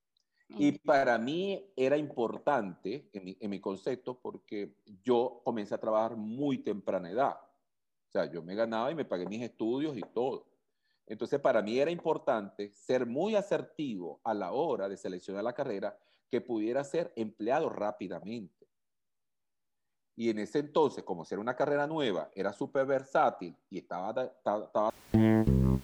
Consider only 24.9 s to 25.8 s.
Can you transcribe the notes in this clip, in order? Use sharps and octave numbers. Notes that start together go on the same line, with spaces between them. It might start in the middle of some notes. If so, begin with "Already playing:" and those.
A2
C2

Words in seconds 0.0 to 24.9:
Y para mí era importante en mi, en mi concepto porque yo comencé a trabajar muy temprana edad. O sea, yo me ganaba y me pagué mis estudios y todo. Entonces, para mí era importante ser muy asertivo a la hora de seleccionar la carrera que pudiera ser empleado rápidamente. Y en ese entonces, como ser una carrera nueva, era súper versátil y estaba, estaba,